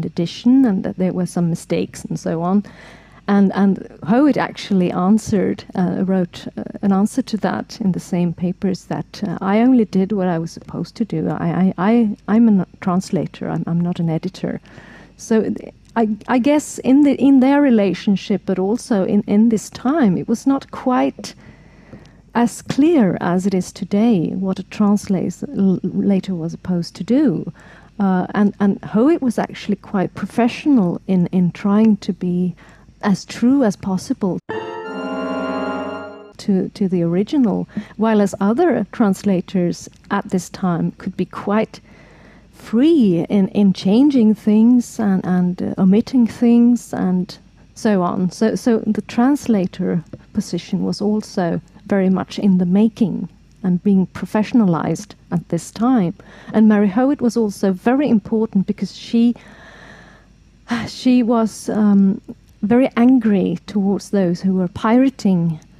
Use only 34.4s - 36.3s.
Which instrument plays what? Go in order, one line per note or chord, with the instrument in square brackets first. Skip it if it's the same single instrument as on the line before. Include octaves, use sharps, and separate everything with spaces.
[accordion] F3 A#5 [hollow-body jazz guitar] A4
[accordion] F#2 F6 [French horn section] G3 C4 [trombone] G#3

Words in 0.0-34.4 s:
edition and that there were some mistakes and so on. And, and Howitt actually answered, uh, wrote uh, an answer to that in the same papers that uh, I only did what I was supposed to do. I, I, I, am a translator, I'm, I'm not an editor. So I, I guess in, the, in their relationship, but also in, in this time, it was not quite as clear as it is today what a translator was supposed to do. Uh, and and Howitt was actually quite professional in, in trying to be as true as possible